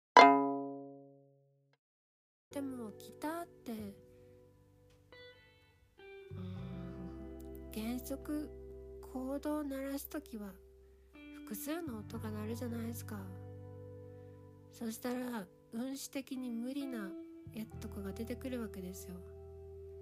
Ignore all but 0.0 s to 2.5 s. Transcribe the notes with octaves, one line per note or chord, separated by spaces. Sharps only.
C#3 F5 B5